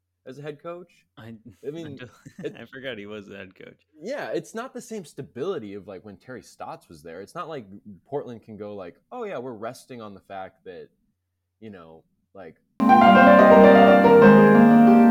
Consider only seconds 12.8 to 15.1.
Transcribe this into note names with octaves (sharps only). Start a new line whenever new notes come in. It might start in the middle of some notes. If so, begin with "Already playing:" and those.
Already playing: G#3 A#3 C4 D4
F4 G5
F5
G3
C5
C4 D5
G4 D#5
A#4
G3
D5
D4 F5
D4 D5
D#3 A#4
G#3 C5
G#4
A#3
D4
G4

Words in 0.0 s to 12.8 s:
as a head coach. I, I mean, I, I forgot he was the head coach. Yeah, it's not the same stability of like when Terry Stotts was there. It's not like Portland can go like, oh yeah, we're resting on the fact that, you know, like